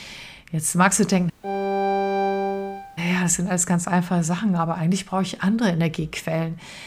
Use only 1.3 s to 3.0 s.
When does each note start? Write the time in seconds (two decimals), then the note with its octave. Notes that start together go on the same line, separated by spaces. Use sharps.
1.46 G3 G5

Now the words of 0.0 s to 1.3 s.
Jetzt magst du denken,